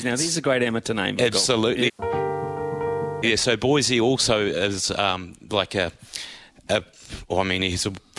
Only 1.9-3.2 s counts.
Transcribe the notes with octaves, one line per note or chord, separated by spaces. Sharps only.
G2 A#4
D3 G4
G2
D3
G2 A#4
D3
A#4
G2 G4
D3